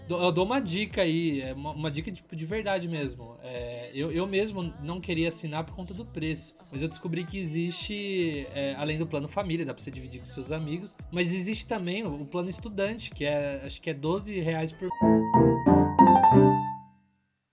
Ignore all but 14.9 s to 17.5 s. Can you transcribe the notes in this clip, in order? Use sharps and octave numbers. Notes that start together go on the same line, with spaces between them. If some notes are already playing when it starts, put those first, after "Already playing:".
Already playing: A#5
A2 E3 A3
D2 C3 E3 A#3 A#5
F2 D3 G3 D4
G2 F3 C4 A#5
A5
G5
A5
C3 G3 D4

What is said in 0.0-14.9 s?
Dou uma, eu dou uma dica aí, é uma, uma dica tipo, de verdade mesmo. É, eu, eu mesmo não queria assinar por conta do preço. Mas eu descobri que existe, é, além do plano família, dá pra você dividir com seus amigos. Mas existe também o, o plano estudante, que é acho que é 12 reais por